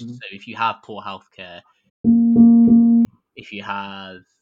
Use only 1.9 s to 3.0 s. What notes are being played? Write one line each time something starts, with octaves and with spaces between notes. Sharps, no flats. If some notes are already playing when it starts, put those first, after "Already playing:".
A#3
A#3
A#3